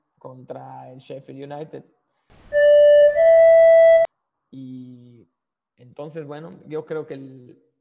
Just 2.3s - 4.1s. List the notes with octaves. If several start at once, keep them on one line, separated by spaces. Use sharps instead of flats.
D5
E5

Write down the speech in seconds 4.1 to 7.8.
Y entonces, bueno, yo creo que el